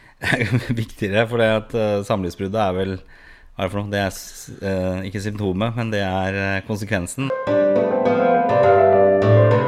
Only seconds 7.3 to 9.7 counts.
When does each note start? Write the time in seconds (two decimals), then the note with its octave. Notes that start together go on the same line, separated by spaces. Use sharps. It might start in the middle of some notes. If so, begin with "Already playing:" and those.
Already playing: C5
7.47 G3 D4
7.76 A3 B3
7.91 C4
8.05 F3 B3
8.20 C4
8.34 B4
8.49 C3 D5
8.63 G2 F5
8.78 E5
8.92 D5
9.22 A2 D5
9.37 C5
9.51 C3 B4